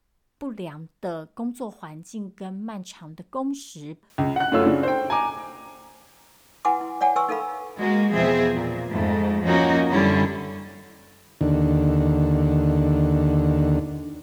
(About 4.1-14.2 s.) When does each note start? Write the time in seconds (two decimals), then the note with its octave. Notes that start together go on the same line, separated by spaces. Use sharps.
4.18 C#2
4.36 F#5 F#6
4.52 F#2 A3 F4 C#5 E6
4.65 C#3 D4
4.83 C5 G5
5.10 G#5 A#5 D6
6.65 E4 B4 F#5 G#5 C6 D6
6.81 E4
7.01 C#5 D5 F#5 G#5
7.16 B4 G#5 C6 C#6 E6
7.29 D#4 A4 A#4 F5 B5
7.80 G#3 A#3 F#4
8.14 E2 B2 F3 C4 G#4 E5
8.56 A#2
8.89 F2 G#2 A3
9.44 F3 A#3 C#4 D#4 F#4
9.91 F#2 D3 G3 C#4 E4
11.41 D#2 D3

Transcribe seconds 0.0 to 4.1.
不良的工作环境跟漫长的工时。